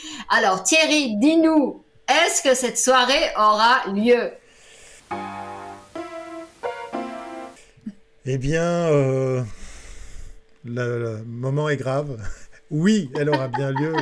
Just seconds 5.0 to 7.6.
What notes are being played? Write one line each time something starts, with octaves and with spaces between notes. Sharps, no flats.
G2 F4 G5 G#5 D#6 C#7
E4 F4
A#4 B4 C#5 F5
A#3 C4 E4 F4